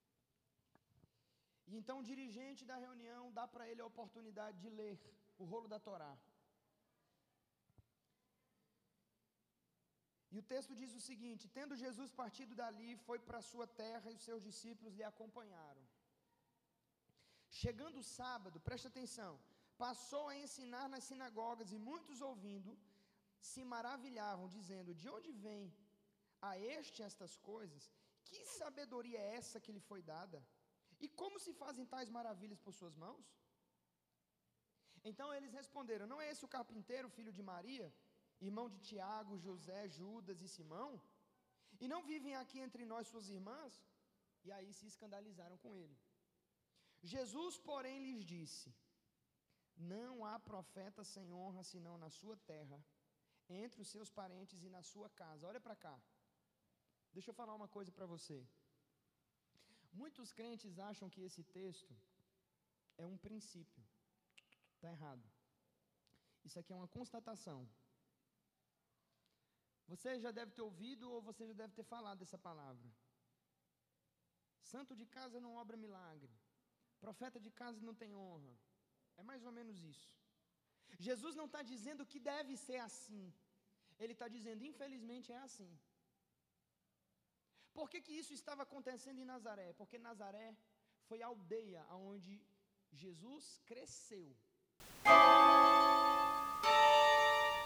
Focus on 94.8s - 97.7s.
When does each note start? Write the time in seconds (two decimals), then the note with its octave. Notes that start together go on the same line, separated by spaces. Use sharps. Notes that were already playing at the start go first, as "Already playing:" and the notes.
95.05 C#4 E4 C5 G#5 A5 D6 D#6 C7
96.63 A4 D5 A#5